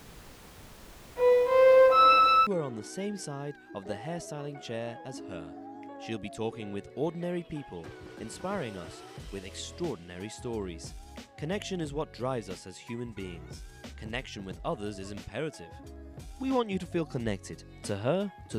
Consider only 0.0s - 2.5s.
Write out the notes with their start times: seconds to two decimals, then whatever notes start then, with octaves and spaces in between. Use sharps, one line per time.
1.18 B4
1.49 C5
1.93 E6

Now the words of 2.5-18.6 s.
were on the same side of the hairstyling chair as her. She'll be talking with ordinary people, inspiring us with extraordinary stories. Connection is what drives us as human beings. Connection with others is imperative. We want you to feel connected to her, to